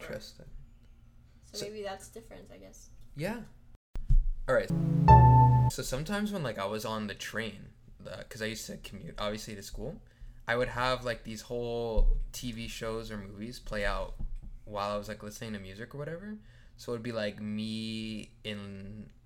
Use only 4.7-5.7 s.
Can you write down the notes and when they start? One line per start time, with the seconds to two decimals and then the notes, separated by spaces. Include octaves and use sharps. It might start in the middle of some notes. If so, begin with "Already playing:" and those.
Already playing: C#3 E3
5.08 C#2 B2 A5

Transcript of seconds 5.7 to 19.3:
So sometimes when like I was on the train, because I used to commute obviously to school. I would have like these whole TV shows or movies play out while I was like listening to music or whatever. So it'd be like me in